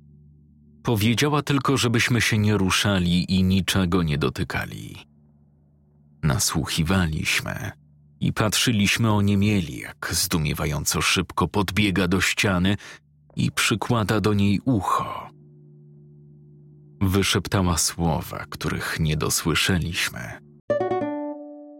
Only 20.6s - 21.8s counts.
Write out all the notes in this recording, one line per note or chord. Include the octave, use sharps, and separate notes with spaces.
D5
F#4
F#4
D4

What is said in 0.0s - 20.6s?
Powiedziała tylko, żebyśmy się nie ruszali i niczego nie dotykali. Nasłuchiwaliśmy i patrzyliśmy oniemieli, jak zdumiewająco szybko podbiega do ściany i przykłada do niej ucho. Wyszeptała słowa, których nie dosłyszeliśmy,